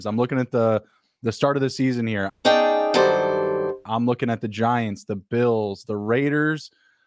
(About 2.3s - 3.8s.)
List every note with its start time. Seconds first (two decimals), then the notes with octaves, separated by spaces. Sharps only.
2.45 C#4 D#4 G#4 D5 G5 A5
2.94 G2 D#3 F#3 A4 C5 D5